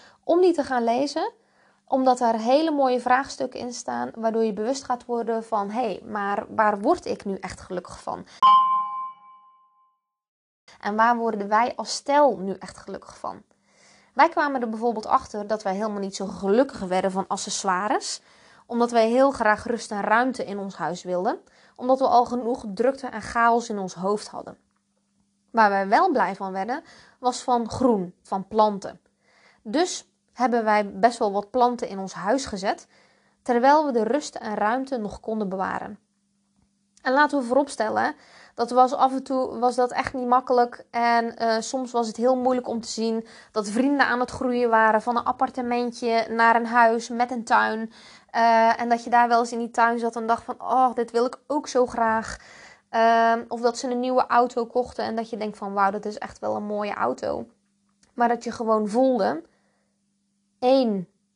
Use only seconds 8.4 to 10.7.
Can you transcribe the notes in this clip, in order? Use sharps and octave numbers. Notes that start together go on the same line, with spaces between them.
G#5 C6